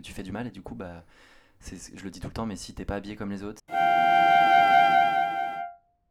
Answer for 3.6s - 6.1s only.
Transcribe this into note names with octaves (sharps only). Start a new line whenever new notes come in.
F5 G5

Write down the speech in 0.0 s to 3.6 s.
que tu fais du mal et du coup, bah, c'est, je le dis tout le temps, mais si t'es pas habillé comme les autres,